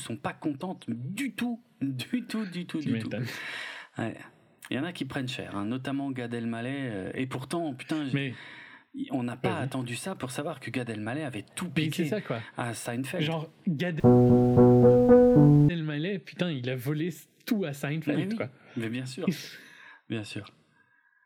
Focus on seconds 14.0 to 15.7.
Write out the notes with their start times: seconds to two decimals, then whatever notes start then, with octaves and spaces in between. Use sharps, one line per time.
14.04 B2
14.29 B2
14.57 B2
14.83 B3
15.09 B3
15.36 D3